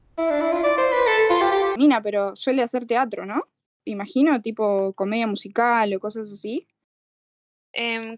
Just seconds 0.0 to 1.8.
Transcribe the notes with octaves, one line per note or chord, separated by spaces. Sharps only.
E4
D4
E4
F4
D5
C5
B4
A4
F4
G4
G4